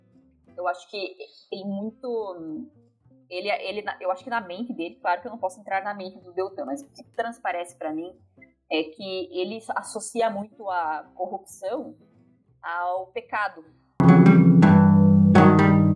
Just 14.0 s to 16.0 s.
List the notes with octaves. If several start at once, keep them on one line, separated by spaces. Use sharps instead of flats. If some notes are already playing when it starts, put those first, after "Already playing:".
Already playing: F2 C#3 E3
F#3
G3
G2 E3
G2 D#3 F#3
G3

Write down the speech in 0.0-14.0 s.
eu acho que tem muito. Ele, ele, eu acho que na mente dele, claro que eu não posso entrar na mente do Deltan, mas o que transparece para mim é que ele associa muito a corrupção ao pecado.